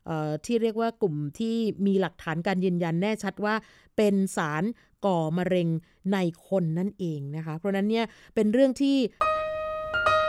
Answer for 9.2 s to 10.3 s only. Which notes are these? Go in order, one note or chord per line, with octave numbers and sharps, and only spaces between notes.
D#5 D#6
F6
D#5 D#6